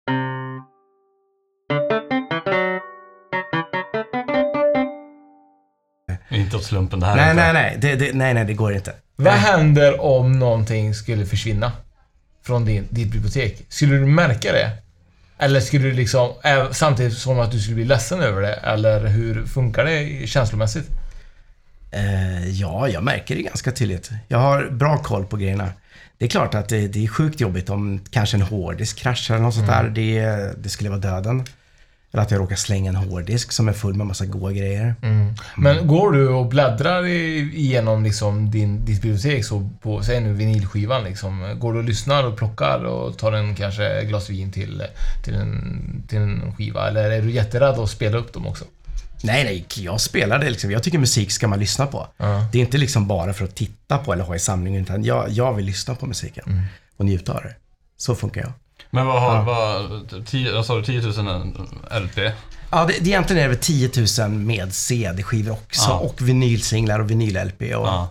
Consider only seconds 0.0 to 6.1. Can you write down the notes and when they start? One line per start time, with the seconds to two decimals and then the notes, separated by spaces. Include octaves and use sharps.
0.08 C3
1.70 D3
1.90 A3
2.11 C4
2.31 E3
2.46 G3
2.52 F#3
3.33 F#3
3.53 E3
3.73 F#3
3.94 A3
4.13 B3
4.28 D4
4.34 C4
4.54 D4
4.75 C4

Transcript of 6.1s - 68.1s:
eh, Inte åt slumpen det här. Nej, nej, nej. Det, det, nej, nej, det går inte. Vad händer om någonting skulle försvinna? från din, ditt bibliotek, skulle du märka det? Eller skulle du liksom, ä- samtidigt som att du skulle bli ledsen över det? Eller hur funkar det känslomässigt? Eh, ja, jag märker det ganska tydligt. Jag har bra koll på grejerna. Det är klart att det, det är sjukt jobbigt om kanske en hårddisk kraschar eller något sånt där. Det, det skulle vara döden. Eller att jag råkar slänga en hårddisk som är full med massa goda grejer. Men går du och bläddrar igenom liksom din, ditt bibliotek så på, säg nu vinylskivan liksom. Går du och lyssnar och plockar och tar en kanske glas vin till, till, en, till en skiva? Eller är du jätterädd att spela upp dem också? Nej, nej, jag spelar det liksom. Jag tycker musik ska man lyssna på. Ja. Det är inte liksom bara för att titta på eller ha i samlingen, utan jag, jag vill lyssna på musiken och njuta av det. Så funkar jag. Men vad har, Ja. vad, 10, vad sa du, 10 000 LP? Ja, det, det egentligen är det väl 10 000 med CD-skivor också. Ja. Och vinylsinglar och vinyl-LP. Och, Ja.